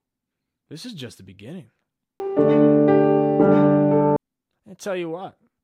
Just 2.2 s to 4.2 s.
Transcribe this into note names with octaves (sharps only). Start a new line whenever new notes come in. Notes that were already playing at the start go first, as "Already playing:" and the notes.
Already playing: G4
D3 A3 D4
G4
D3 G3 D4
A4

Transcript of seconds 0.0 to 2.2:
This is just the beginning.